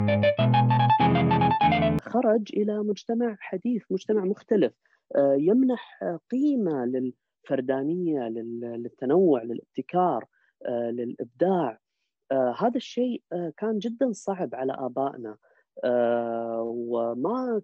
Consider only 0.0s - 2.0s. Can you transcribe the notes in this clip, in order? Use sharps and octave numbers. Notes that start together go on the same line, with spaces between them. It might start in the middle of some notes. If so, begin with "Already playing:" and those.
Already playing: G#2 G#3
D5
D5
B2 G#3 E5
G#5
A5
G#5
A5
F2 C3 E3 G#3 G#5
F5
A5
G#5
A5
E2 D3 A3 G#5
F5
E5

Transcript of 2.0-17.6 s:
خرج إلى مجتمع حديث مجتمع مختلف آه، يمنح قيمة للفردانيه للتنوع للابتكار للإبداع. هذا الشيء كان جدا صعب على آبائنا وما